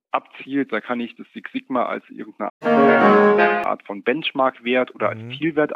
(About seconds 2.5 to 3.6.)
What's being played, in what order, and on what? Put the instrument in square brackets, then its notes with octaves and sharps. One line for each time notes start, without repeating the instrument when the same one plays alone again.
[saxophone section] D#3 [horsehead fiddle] A#3
[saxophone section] C#3
B2 D#3
[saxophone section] D#3 F#3 [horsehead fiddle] G#3
[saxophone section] F3 G#3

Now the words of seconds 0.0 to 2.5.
abzielt. Da kann ich das Six Sigma als irgendeine